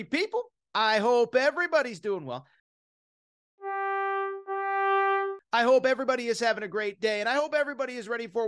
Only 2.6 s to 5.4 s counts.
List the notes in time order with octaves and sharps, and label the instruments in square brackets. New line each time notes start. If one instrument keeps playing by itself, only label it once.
[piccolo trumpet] G4
G4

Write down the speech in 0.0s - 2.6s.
People, I hope everybody's doing well.